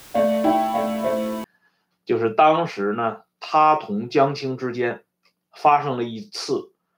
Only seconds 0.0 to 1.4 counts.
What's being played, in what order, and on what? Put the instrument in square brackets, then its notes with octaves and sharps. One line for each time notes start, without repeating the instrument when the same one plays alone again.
[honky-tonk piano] A3 [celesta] D5 F5
[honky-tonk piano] E4 [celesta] E5 G5
[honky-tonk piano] A3 [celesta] D5 F5
[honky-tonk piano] A3 [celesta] C5 E5